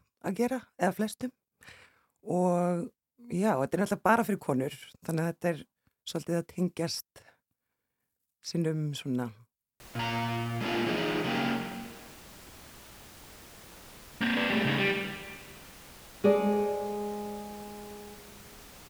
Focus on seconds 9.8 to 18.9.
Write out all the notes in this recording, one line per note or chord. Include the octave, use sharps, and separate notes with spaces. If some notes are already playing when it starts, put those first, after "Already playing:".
A#2 A#5
G#3 A#3 B3 D4 F4
E3 F3 G#3 D#4
C#3 F#3 A#3 G4
A#3 C4
B4 D5
G3 A3
C#3 D#4
G3
G#3 G#4 A4 C5 D5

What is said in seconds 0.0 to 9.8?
að gera eða flestum? Og já, þetta er náttúrulega bara fyrir konur þannig að þetta er svolítið að tengjast sínum svona